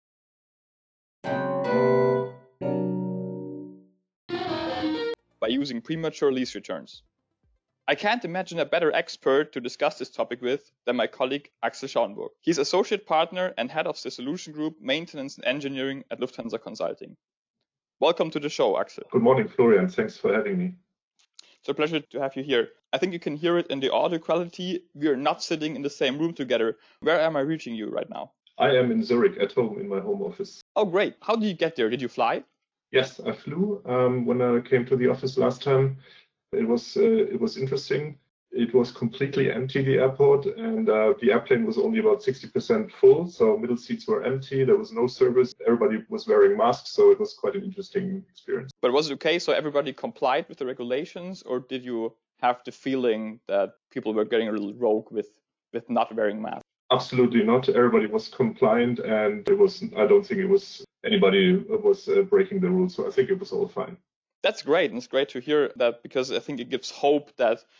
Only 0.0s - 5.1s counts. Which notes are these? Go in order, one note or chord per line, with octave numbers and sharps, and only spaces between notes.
C#3 F#3 G#3 C4 G5
D2 C3 G3 A#3 B4
C3 F#3 D4 A#4
F4 F#4
E4 D#5
C5 F#5
D#4
A#4